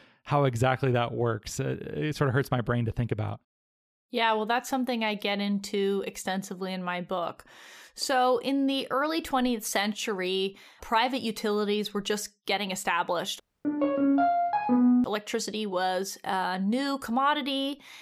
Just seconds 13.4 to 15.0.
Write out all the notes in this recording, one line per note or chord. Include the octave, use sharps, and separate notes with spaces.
D4
C#5
C#4
F5
G#5
B3